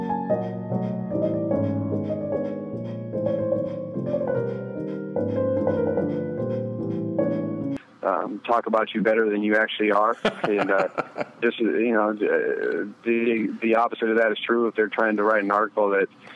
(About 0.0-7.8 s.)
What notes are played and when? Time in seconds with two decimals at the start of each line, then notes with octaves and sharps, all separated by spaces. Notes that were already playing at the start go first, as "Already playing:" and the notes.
Already playing: C#3 F#3 A#3 A5
0.09 G#5
0.29 A#2 F#3 A#3 D#5
0.70 B2 F#3 A3
1.11 A2 E3 G3 C4 D#4 D5
1.22 D#5
1.34 D5
1.51 G#2 E3 A3 C#4 C#5
1.92 D#3 G#3 B3
2.09 D#5
2.21 D5
2.32 D#3 G#3 B3 D4 C#5
2.73 A#2 F3 G#3 C4
3.13 A2 E3 G#3 C4 D#4 C5
3.26 C#5
3.39 C5
3.52 D#3 F#3 B3 C#5
3.64 C5
3.94 C3 F3 A3 C4 C5
4.06 D5
4.13 C#5
4.21 C5
4.27 B4
4.35 B2 G3 C4 A#4
4.75 D#3 G3 C4 D#4
5.16 G#2 F3 A#3 C#4 B4
5.36 C5
5.57 G2 E3 A3 C5
5.67 B4
5.77 A#4
5.87 B4
5.97 D3 F3 A3 D4 B4
6.37 A#2 G3 C4 C5
6.78 A2 E3 G3 B3
7.19 A2 E3 G#3 B3 D4 C#5
7.61 C#3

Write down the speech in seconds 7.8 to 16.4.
um, talk about you better than you actually are, and uh, just you know, the the opposite of that is true. If they're trying to write an article that